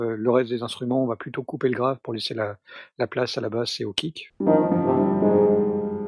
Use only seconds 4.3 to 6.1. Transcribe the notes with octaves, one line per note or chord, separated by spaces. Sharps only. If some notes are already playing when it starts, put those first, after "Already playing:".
G3
D#3 F3
F3
C3
G3
G#2 G#3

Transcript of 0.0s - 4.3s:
Le reste des instruments, on va plutôt couper le grave pour laisser la, la place à la basse et au kick.